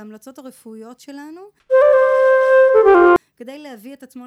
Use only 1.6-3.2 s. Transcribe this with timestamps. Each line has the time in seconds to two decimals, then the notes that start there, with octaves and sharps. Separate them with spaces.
1.71 C5
1.82 D5
1.93 C5
2.74 A4
2.84 G4
2.95 F4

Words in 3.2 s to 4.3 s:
כדי להביא את עצמו